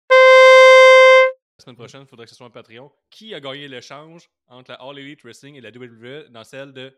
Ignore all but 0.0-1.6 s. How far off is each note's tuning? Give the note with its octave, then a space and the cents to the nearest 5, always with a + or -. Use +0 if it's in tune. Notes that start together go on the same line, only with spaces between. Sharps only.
C5 -10